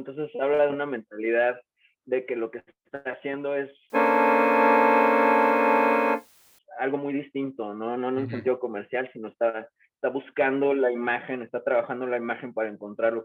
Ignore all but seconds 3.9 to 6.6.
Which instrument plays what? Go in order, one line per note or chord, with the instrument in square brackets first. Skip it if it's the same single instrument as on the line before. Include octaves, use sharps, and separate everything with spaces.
[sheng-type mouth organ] A#3 C#4 D4 A4 C5 G#5